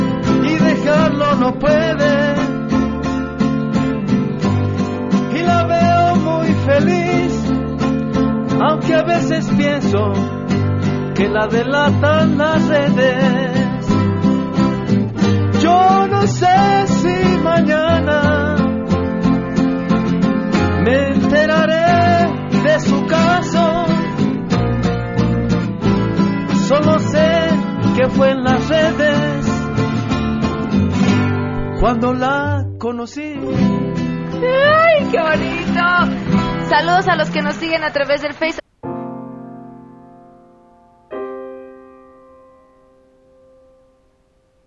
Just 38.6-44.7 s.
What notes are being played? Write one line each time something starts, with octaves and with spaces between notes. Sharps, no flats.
C3 F3 A#3 F4
C4 G4 C5 D#5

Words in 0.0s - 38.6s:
y dejarlo no puede. Y la veo muy feliz, aunque a veces pienso que la delatan las redes. Yo no sé si mañana me enteraré de su caso. Solo sé que fue en las redes cuando la conocí. ¡Ay, qué bonito! Saludos a los que nos siguen a través del Face.